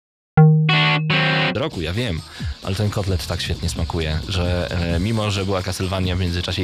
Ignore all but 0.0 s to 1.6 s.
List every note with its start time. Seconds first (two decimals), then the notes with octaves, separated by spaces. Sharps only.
0.37 D#3
0.69 D4 F#4
1.10 F#3 C4